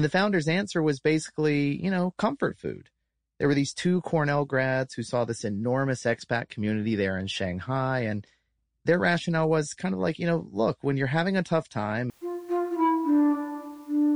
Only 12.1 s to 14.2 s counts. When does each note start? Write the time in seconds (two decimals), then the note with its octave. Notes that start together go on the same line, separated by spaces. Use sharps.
12.22 F4
12.49 F4
12.70 F4
12.77 E4
13.05 D4
13.87 D4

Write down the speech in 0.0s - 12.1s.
And the founder's answer was basically, you know, comfort food. There were these two Cornell grads who saw this enormous expat community there in Shanghai and their rationale was kind of like, you know, look, when you're having a tough time